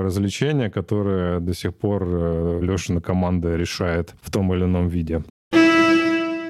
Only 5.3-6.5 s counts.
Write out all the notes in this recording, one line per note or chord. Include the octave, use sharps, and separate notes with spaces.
E4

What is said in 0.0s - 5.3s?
развлечение, которое до сих пор э, Лешина команда решает в том или ином виде.